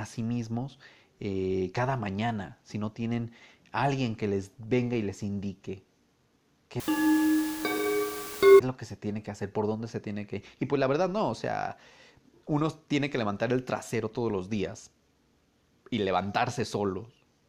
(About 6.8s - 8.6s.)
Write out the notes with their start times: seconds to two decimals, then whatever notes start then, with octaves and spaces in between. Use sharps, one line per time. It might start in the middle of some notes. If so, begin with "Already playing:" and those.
6.88 D#4
7.65 G#4
8.43 G4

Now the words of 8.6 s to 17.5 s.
es lo que se tiene que hacer, por dónde se tiene que... Y pues la verdad no, o sea, uno tiene que levantar el trasero todos los días y levantarse solos,